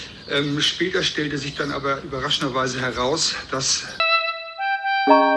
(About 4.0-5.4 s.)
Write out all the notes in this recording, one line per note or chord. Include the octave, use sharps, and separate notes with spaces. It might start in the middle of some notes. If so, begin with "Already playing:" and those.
Already playing: E5
G5
G5
C#4 G#4 D#5 A#5 C#6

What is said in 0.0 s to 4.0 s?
Ähm, später stellte sich dann aber überraschenderweise heraus, dass